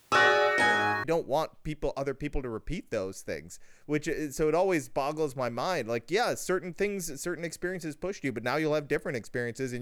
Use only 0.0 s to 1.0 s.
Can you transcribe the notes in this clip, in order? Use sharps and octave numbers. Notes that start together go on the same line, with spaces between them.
F#4 G#4 D5 E6
G#2 G#5